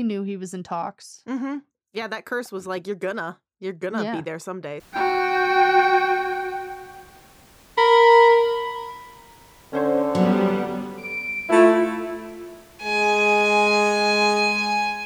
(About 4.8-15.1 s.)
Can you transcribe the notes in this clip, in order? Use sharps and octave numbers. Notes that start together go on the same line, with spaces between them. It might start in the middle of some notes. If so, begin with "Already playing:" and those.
F#4 G5
A#4 B5
D3 C#4 C5 C#5
F#3 G3 B3
D7
A3 E4 F4
G#3 G#5